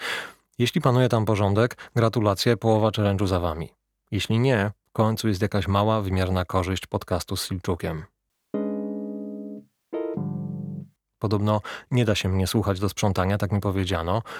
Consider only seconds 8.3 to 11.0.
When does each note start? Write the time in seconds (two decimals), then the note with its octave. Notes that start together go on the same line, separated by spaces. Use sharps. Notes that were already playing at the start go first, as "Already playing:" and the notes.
8.54 G#3 C#4 D4 G#4 B4 D#5
9.93 E4 F4 A4 A#4 D#5
10.17 G#2 D3 F3 G3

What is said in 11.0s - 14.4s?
Podobno nie da się mnie słuchać do sprzątania, tak mi powiedziano.